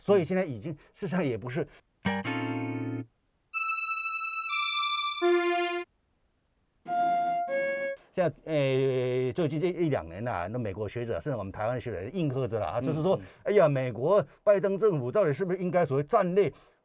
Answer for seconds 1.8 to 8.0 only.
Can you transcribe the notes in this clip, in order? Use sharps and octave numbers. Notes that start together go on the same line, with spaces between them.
G2 G3 A#4 D5 G#5
A#2 C4 C#4 D#4 F4 A4
E6
D6
F4
F5
C#5